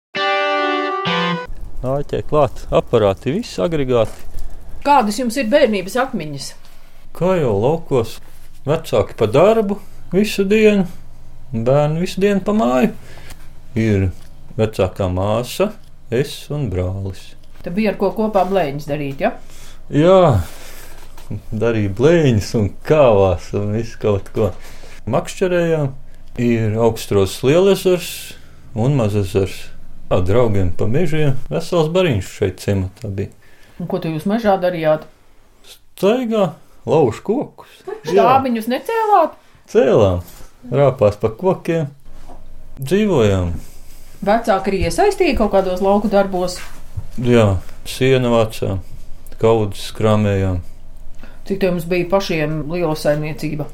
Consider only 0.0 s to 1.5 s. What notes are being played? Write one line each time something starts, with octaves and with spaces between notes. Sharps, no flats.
D4 G4 G5
F#4
F3 B4